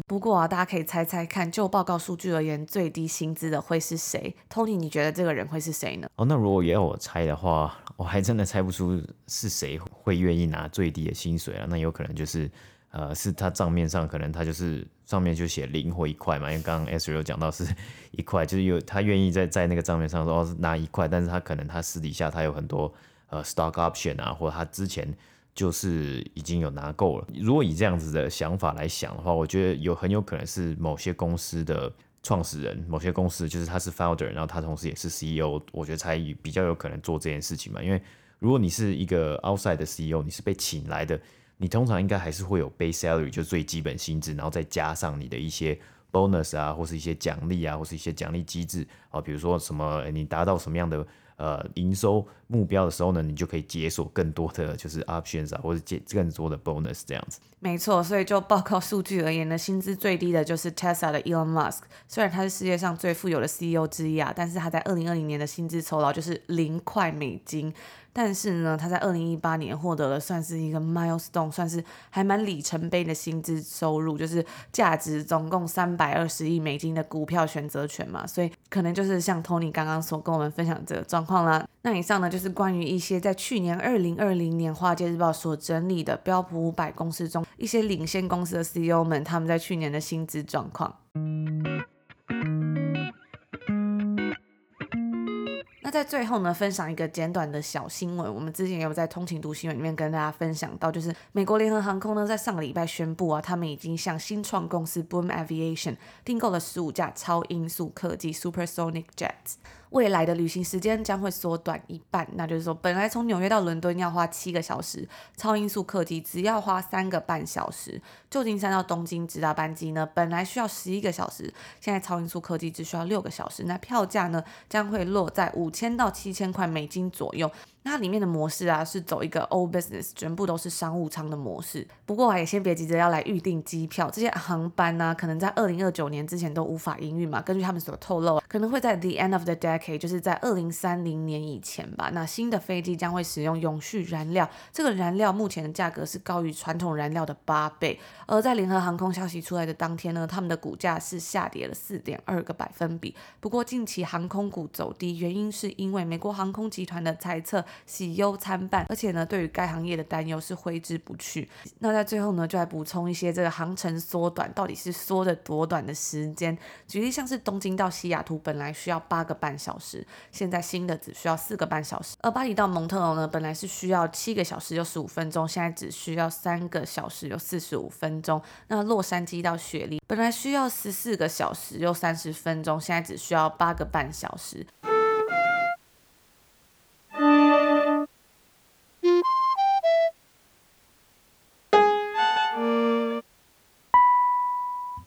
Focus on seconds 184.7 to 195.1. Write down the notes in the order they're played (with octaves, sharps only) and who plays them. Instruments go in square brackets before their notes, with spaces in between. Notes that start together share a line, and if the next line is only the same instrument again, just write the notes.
[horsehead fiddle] A4
F5
[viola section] D4 D#5 A5
[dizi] F4
C6
G5
E5
[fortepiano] G#4
[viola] F#5 A5
A#3 D5
[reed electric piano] B5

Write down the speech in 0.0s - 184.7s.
不过啊，大家可以猜猜看，就报告数据而言，最低薪资的会是谁？Tony，你觉得这个人会是谁呢？哦，那如果要我猜的话，我还真的猜不出是谁会愿意拿最低的薪水啊。那有可能就是，呃，是他账面上可能他就是上面就写零或一块嘛。因为刚刚 S 有讲到是 一块，就是有他愿意在在那个账面上说是拿一块，但是他可能他私底下他有很多 呃 stock option 啊，或者他之前 就是已经有拿够了。如果以这样子的想法来想的话，我觉得有很有可能是某些公司的。创始人，某些公司就是他是 founder，然后他同时也是 CEO，我觉得才比较有可能做这件事情嘛。因为 如果你是一个 outside 的 CEO，你是被请来的，你通常应该还是会有 base salary，就最基本薪资，然后再加上你的一些 bonus 啊，或是一些奖励啊，或是一些奖励机制啊，比如说什么你达到什么样的。呃，营收目标的时候呢，你就可以解锁更多的就是 options 啊，或者解更多的 bonus 这样子。没错，所以就报告数据而言呢，薪资最低的就是 Tesla 的 Elon Musk，虽然他是世界上最富有的 CEO 之一啊，但是他在二零二零年的薪资酬劳就是零块美金。但是呢，他在二零一八年获得了算是一个 milestone，算是还蛮里程碑的薪资收入，就是价值总共三百二十亿美金的股票选择权嘛，所以可能就是像 Tony 刚刚所跟我们分享这个状况啦。那以上呢，就是关于一些在去年二零二零年华尔街日报所整理的标普五百公司中一些领先公司的 CEO 们他们在去年的薪资状况。在最后呢，分享一个简短的小新闻。我们之前也有在通勤读新闻里面跟大家分享到，就是美国联合航空呢，在上个礼拜宣布啊，他们已经向新创公司 Boom Aviation 订购了十五架超音速客机 Supersonic Jets。未来的旅行时间将会缩短一半，那就是说，本来从纽约到伦敦要花七个小时，超音速客机只要花三个半小时；旧金山到东京直达班机呢，本来需要十一个小时，现在超音速客机只需要六个小时。那票价呢，将会落在五千到七千块美金左右。那里面的模式啊，是走一个 all business，全部都是商务舱的模式。不过啊，也先别急着要来预订机票，这些航班呢、可能在二零二九年之前都无法营运嘛。根据他们所透露，可能会在 the end of the decade，可以就是在二零三零年以前吧。那新的飞机将会使用永续燃料，这个燃料目前的价格是高于传统燃料的八倍。而在联合航空消息出来的当天呢，他们的股价是下跌了四点二个百分比。不过近期航空股走低，原因是因为美国航空集团的猜测。喜忧参半，而且呢，对于该行业的担忧是挥之不去。那在最后呢，就来补充一些这个航程缩短到底是缩的多短的时间。举例像是东京到西雅图本来需要八个半小时小时，现在新的只需要四个半小时。而巴黎到蒙特娄呢，本来是需要七个小时又十五分钟，现在只需要三个小时又四十五分钟。那洛杉矶到雪梨本来需要十四个小时又三十分钟，现在只需要八个半小时。